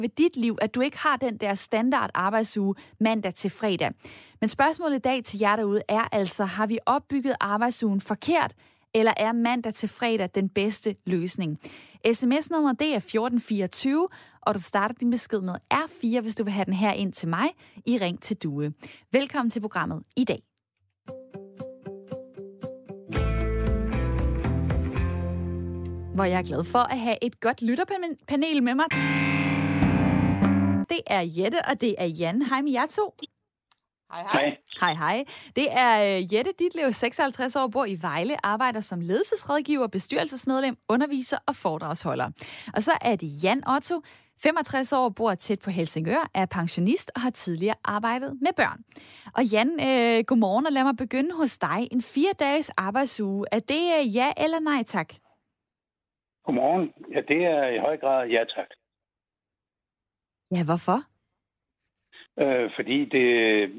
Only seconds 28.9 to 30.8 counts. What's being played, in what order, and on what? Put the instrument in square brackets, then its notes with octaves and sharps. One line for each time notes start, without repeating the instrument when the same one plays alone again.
[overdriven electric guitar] G2 C5 [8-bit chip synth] D#3 C#4
[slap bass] B1 F2
G3 G#3 C#4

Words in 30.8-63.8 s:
Det er Jette, og det er Jan. Hej med jer to. Hej, hej. Hej, hej. Det er uh, Jette Ditlev, 56 år, bor i Vejle, arbejder som ledelsesrådgiver, bestyrelsesmedlem, underviser og foredragsholder. Og så er det Jan Otto, 65 år, bor tæt på Helsingør, er pensionist og har tidligere arbejdet med børn. Og Jan, uh, godmorgen, og lad mig begynde hos dig. En fire dages arbejdsuge, er det uh, ja eller nej tak? Godmorgen. Ja, det er i høj grad ja tak. Ja, hvorfor? Øh, fordi det,